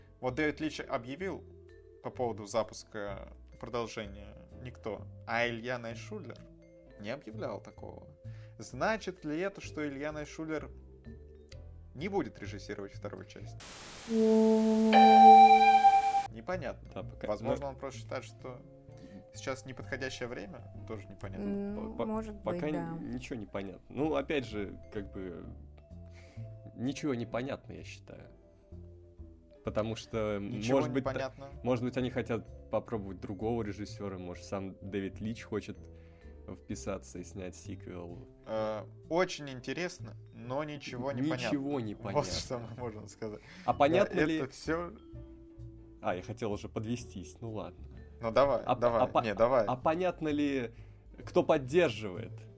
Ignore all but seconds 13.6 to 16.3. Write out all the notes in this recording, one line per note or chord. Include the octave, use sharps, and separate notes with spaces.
A3
G5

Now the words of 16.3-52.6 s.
Непонятно. Да, пока... Возможно, он просто считает, что сейчас неподходящее время, тоже непонятно. Mm, может быть, Пока да. ничего не понятно. Ну, опять же, как бы ничего не понятно, я считаю. Потому что, Ничего может быть, понятно. может быть, они хотят попробовать другого режиссера, может, сам Дэвид Лич хочет вписаться и снять сиквел. Э, очень интересно, но ничего не понятно. Ничего не понятно. Вот что мы можем сказать. А понятно да, ли... Это все... А, я хотел уже подвестись, ну ладно. Ну давай, а, давай, а, не, давай. А понятно ли, кто поддерживает